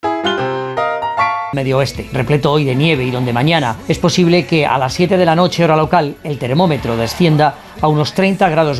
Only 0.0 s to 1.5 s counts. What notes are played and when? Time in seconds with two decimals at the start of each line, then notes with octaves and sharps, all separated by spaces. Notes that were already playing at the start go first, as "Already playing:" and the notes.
0.03 E4 G#4
0.23 G3 F4 F#6 G7
0.37 C3 C4
0.77 A#4 D#5 F5
1.02 A#5
1.17 F5 A5 C#6 B6 D7